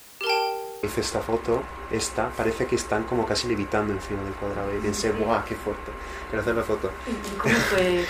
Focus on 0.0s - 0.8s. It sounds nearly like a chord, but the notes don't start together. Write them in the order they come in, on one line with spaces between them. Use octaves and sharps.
G4 A#4 A5 G5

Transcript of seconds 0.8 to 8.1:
hice esta foto, esta, parece que están como casi levitando encima del cuadrado y pensé, ¡guau, qué fuerte! Quiero hacer la foto. ¿Y cómo fue,